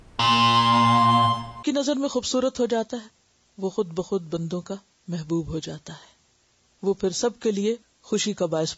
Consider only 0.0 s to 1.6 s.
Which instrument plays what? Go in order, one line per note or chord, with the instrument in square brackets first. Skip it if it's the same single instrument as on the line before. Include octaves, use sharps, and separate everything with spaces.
[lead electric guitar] A#2 [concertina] C6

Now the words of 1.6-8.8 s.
کی نظر میں خوبصورت ہو جاتا ہے، وہ خود بخود بندوں کا محبوب ہو جاتا ہے۔ وہ پھر سب کے لیے خوشی کا باعث